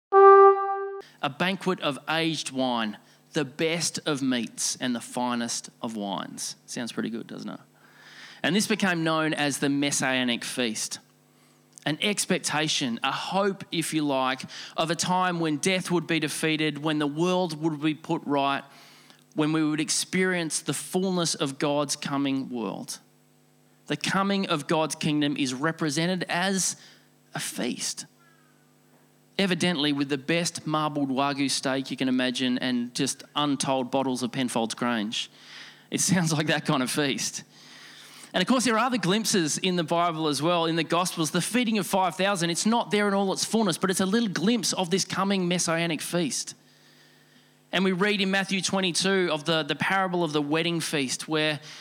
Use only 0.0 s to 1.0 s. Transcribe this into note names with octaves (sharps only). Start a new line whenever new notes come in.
G4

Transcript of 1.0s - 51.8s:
a banquet of aged wine, the best of meats, and the finest of wines. Sounds pretty good, doesn't it? And this became known as the Messianic feast. An expectation, a hope, if you like, of a time when death would be defeated, when the world would be put right when we would experience the fullness of God's coming world. The coming of God's kingdom is represented as a feast. Evidently, with the best marbled Wagyu steak you can imagine and just untold bottles of Penfolds Grange. It sounds like that kind of feast. And of course, there are other glimpses in the Bible as well, in the Gospels. The feeding of 5,000, it's not there in all its fullness, but it's a little glimpse of this coming messianic feast. And we read in Matthew 22 of the, the parable of the wedding feast, where